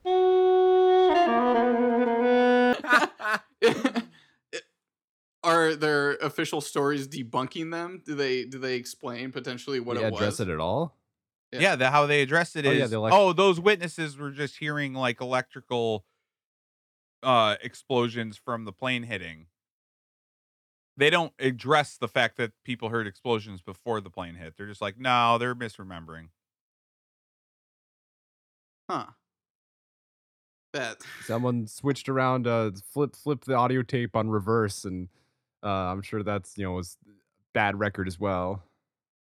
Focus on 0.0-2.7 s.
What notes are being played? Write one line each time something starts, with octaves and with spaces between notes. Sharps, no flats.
F#4
D#4
F4
A#3
B3
A#3
B3
A#3
B3
A#3
B3
A#3
B3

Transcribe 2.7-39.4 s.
Are there official stories debunking them? Do they do they explain potentially what Did it they address it at all? Yeah. Yeah, the how they addressed it Oh, is yeah, the elec- oh, those witnesses were just hearing like electrical uh explosions from the plane hitting. They don't address the fact that people heard explosions before the plane hit. They're just like, no, they're misremembering. Huh. That Someone switched around, uh, flip flip the audio tape on reverse, and uh, I'm sure that's you know was bad record as well.